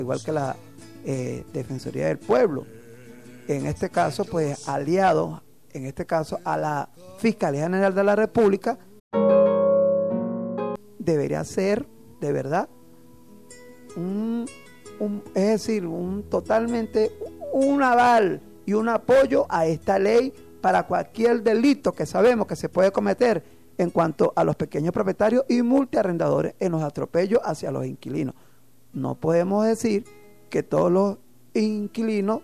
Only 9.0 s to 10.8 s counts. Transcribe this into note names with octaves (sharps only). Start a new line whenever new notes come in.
G#2 F3 G#3 A#4 C#5
G#4 C5
A#4 C#5
A#2 F#3 A#3
G#4 C5